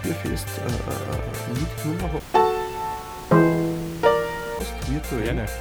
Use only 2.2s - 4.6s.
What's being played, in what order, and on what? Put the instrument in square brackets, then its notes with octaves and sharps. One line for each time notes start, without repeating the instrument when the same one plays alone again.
[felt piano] F#4 A4 A5
[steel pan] E3 G#3 C5
[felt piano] A#4 D5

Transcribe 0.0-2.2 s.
Beer Fest äh, äh mitgenommen